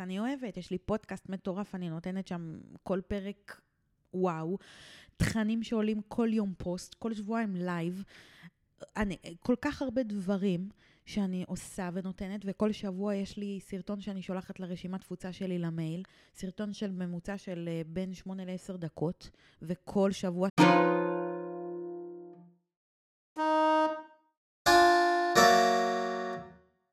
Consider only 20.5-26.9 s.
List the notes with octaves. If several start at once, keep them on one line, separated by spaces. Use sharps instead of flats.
F3 D#4 F4 B4 C#5
D#4
D4 F4 G#5
F#3 A#3 D5 E5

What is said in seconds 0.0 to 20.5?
אני אוהבת, יש לי פודקאסט מטורף, אני נותנת שם כל פרק, וואו. תכנים שעולים כל יום פוסט, כל שבועיים לייב. אני, כל כך הרבה דברים שאני עושה ונותנת, וכל שבוע יש לי סרטון שאני שולחת לרשימת תפוצה שלי למייל, סרטון של ממוצע של אה, בין 8 ל-10 דקות, וכל שבוע